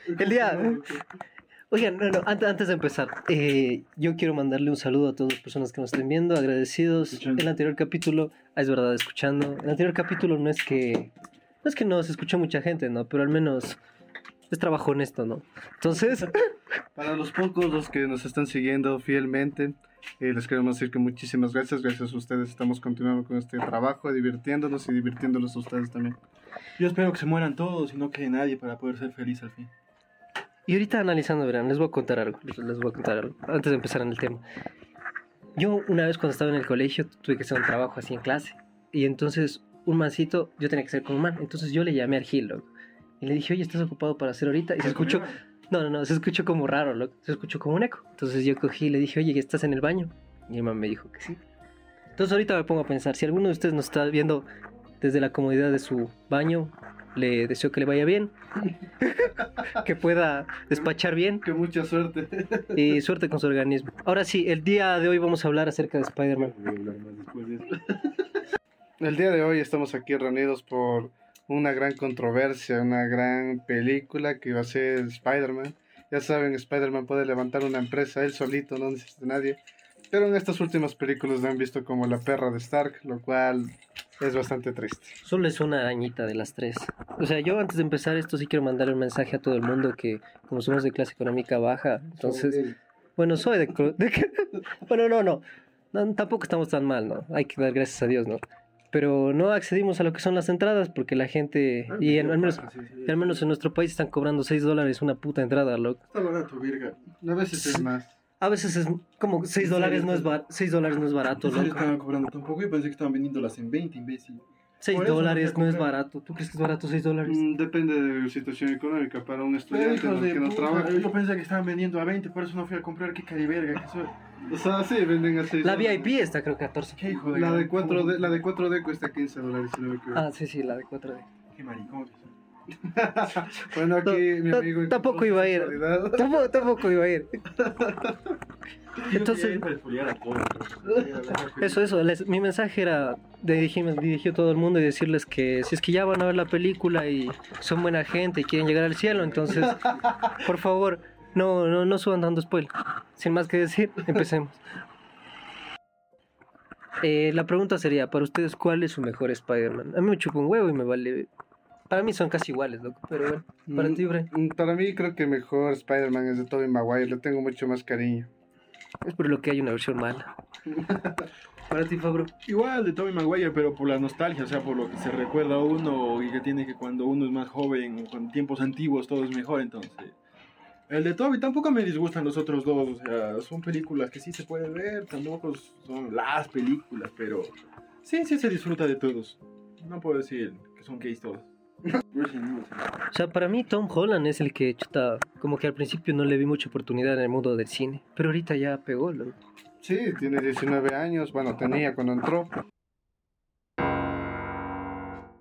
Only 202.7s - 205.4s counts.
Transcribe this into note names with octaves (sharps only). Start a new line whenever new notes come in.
F#1 C#2